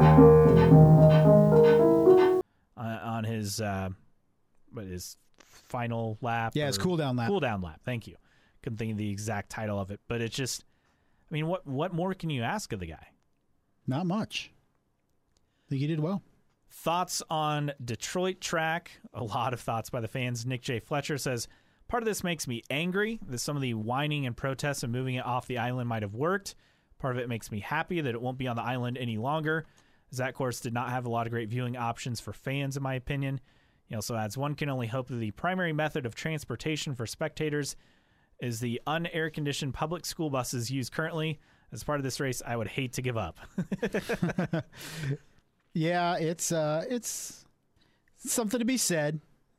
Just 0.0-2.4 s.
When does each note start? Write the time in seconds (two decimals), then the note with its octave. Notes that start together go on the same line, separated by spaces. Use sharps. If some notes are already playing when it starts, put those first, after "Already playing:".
Already playing: D#2
0.17 A#3
0.45 E1
0.71 D#3
0.98 D#4
1.25 G#3
1.52 A#4
1.79 E4
2.06 F#4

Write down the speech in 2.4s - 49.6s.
uh, on his uh, what his final lap. Yeah, his cool down lap. Cool down lap. Thank you. Couldn't think of the exact title of it, but it's just. I mean, what what more can you ask of the guy? Not much. I think he did well. Thoughts on Detroit track? A lot of thoughts by the fans. Nick J. Fletcher says part of this makes me angry that some of the whining and protests and moving it off the island might have worked. Part of it makes me happy that it won't be on the island any longer. That course did not have a lot of great viewing options for fans, in my opinion. He also adds one can only hope that the primary method of transportation for spectators is the unair conditioned public school buses used currently. As part of this race, I would hate to give up. Yeah, it's uh it's something to be said.